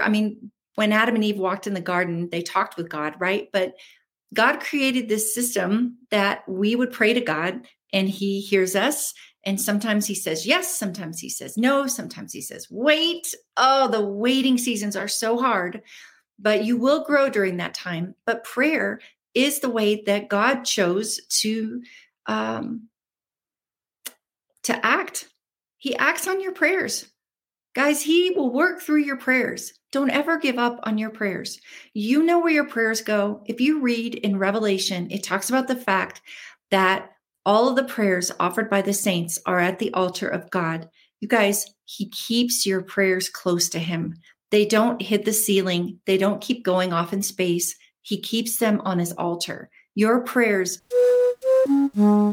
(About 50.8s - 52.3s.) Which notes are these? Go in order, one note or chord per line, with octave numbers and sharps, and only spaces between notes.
B4
C5
C#4
G#3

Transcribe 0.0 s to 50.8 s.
I mean, when Adam and Eve walked in the garden, they talked with God, right? But God created this system that we would pray to God and he hears us. And sometimes he says yes, sometimes he says no, sometimes he says wait. Oh, the waiting seasons are so hard, but you will grow during that time. But prayer is the way that God chose to um, to act. He acts on your prayers. Guys, he will work through your prayers. Don't ever give up on your prayers. You know where your prayers go. If you read in Revelation, it talks about the fact that all of the prayers offered by the saints are at the altar of God. You guys, he keeps your prayers close to him. They don't hit the ceiling, they don't keep going off in space. He keeps them on his altar. Your prayers